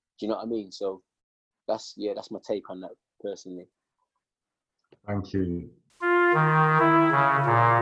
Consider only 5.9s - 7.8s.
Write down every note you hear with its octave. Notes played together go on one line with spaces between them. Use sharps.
F4
D#3
E4
C#3
A#2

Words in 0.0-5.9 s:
Do you know what I mean? So that's yeah, that's my take on that personally. Thank you,